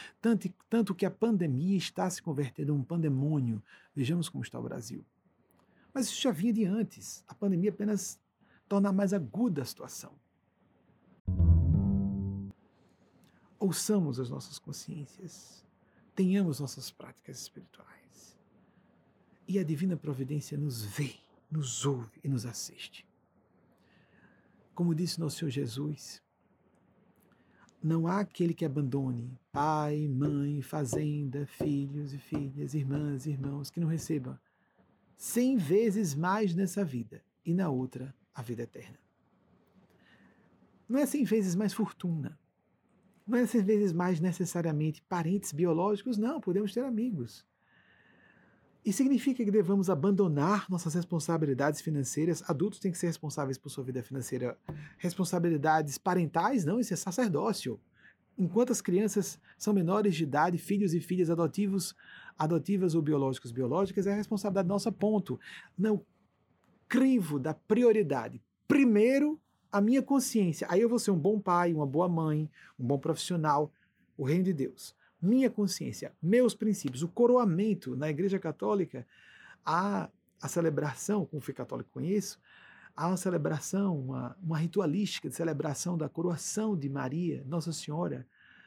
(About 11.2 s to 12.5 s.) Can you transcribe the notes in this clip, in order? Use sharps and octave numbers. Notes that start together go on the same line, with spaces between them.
F#2
E2
D#3
C3
G2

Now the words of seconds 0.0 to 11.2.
Tanto, tanto que a pandemia está se convertendo em um pandemônio. Vejamos como está o Brasil. Mas isso já vinha de antes. A pandemia apenas torna mais aguda a situação.